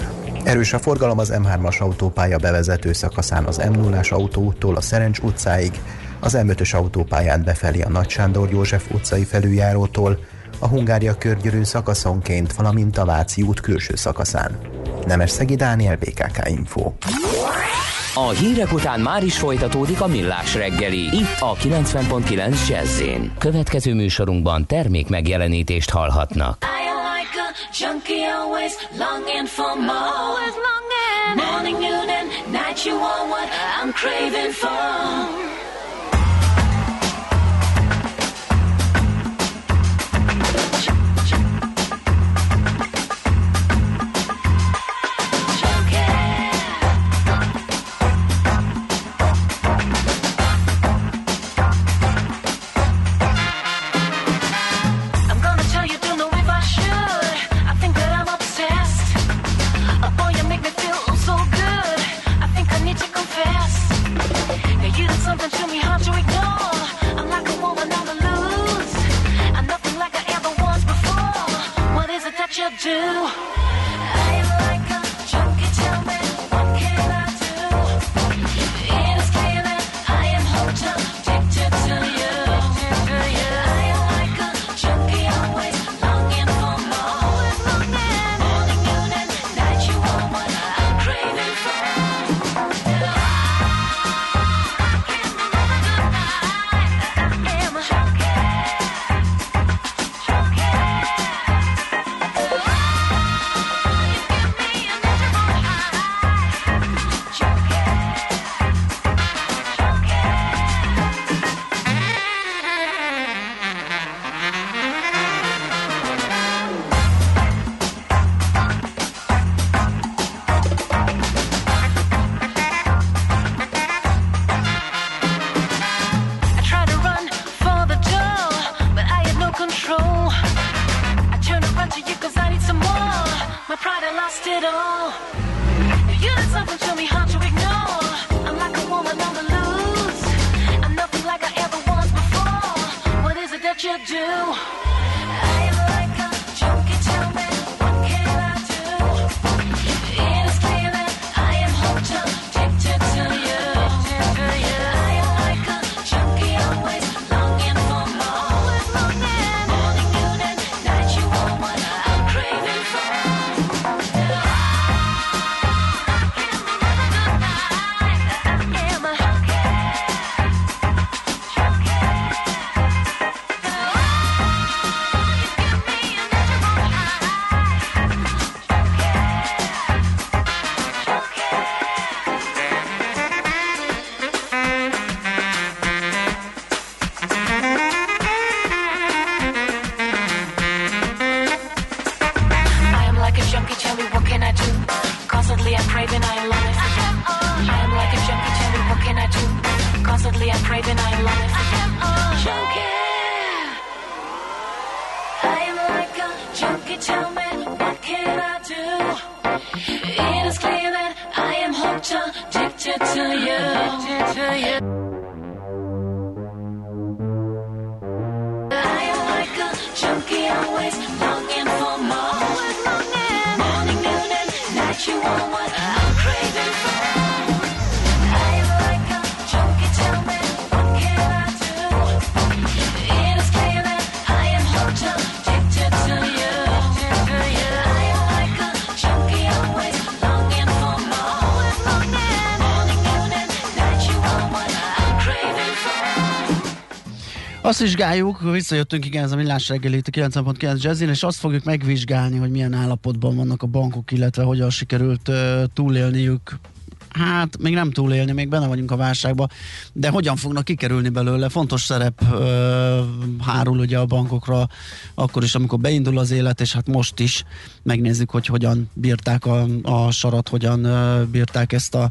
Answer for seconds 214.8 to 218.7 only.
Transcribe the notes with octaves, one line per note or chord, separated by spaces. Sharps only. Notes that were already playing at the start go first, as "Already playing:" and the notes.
Already playing: G2
F#2
F#2
E2
F2
G2
G#2
A2
G2
A2
A#2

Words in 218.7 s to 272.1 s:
I am like a junkie, always longing for more. Morning, noon, and night, you are what I'm craving for. Azt vizsgáljuk, visszajöttünk igen, ez a millás reggeli itt a 90.9 Jazzin, és azt fogjuk megvizsgálni, hogy milyen állapotban vannak a bankok, illetve hogyan sikerült uh, túlélniük Hát, még nem túlélni, még benne vagyunk a válságban, de hogyan fognak kikerülni belőle? Fontos szerep ö, hárul ugye a bankokra, akkor is, amikor beindul az élet, és hát most is megnézzük, hogy hogyan bírták a, a sarat, hogyan ö, bírták ezt a